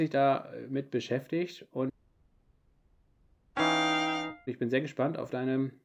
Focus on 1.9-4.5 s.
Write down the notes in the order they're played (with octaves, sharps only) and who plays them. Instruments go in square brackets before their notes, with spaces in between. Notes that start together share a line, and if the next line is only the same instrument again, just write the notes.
[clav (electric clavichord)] E3 C#4 [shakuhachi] D#4 [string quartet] F5 [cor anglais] G5